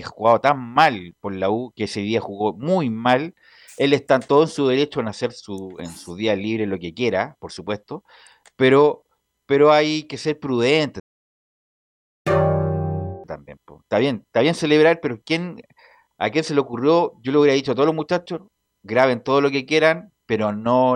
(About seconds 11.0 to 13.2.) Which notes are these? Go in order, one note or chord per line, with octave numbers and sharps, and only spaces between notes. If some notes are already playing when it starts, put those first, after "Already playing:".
F#2 D#3 F4 G4 C#5 D5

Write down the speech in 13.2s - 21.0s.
también. po. Está bien, está bien celebrar, pero ¿quién, ¿a quién se le ocurrió? Yo le hubiera dicho a todos los muchachos, graben todo lo que quieran, pero no